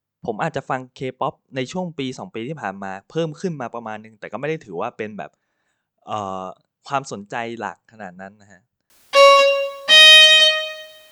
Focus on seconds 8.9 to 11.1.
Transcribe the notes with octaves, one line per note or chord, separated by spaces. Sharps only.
C#5
D#5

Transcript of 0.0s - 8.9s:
ผมอาจจะฟัง K-pop ในช่วงปี 2 ปีที่ผ่านมาเพิ่มขึ้นมาประมาณหนึ่งแต่ก็ไม่ได้ถือว่าเป็นแบบ ความสนใจหลักขนาดนั้นนะครับ